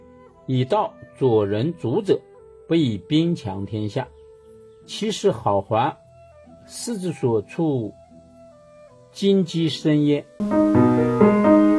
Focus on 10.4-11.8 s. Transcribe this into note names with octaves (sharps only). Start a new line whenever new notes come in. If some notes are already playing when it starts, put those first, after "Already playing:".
Already playing: G#3
D#4
B2
A#4
G#3
D#4